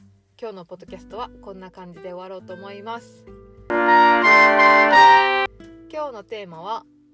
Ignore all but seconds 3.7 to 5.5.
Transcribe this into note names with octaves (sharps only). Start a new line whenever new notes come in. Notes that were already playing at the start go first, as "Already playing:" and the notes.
Already playing: A#3 D4 F4
A#5
A3 D4 G4 C6
C6
C4 G4 A#5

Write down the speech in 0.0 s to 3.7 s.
今日のポッドキャストはこんな感じで終わろうと思います。